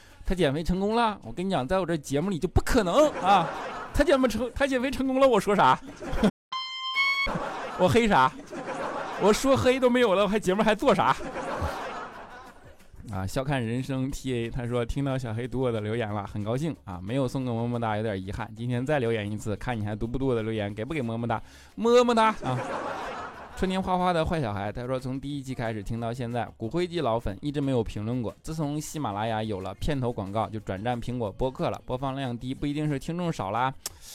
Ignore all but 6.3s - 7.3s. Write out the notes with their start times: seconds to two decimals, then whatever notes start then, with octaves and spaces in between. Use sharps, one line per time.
6.53 C6
6.95 C#6